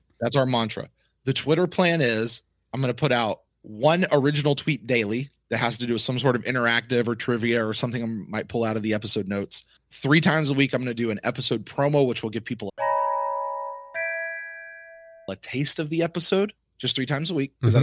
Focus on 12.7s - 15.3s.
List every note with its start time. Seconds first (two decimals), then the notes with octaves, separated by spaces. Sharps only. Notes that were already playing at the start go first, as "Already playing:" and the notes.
12.78 C#5 D#5 G#5 A#5 B5 A#6
13.94 E5 G6 G#6 B6 D7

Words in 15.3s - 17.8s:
a taste of the episode just three times a week because I Mhm.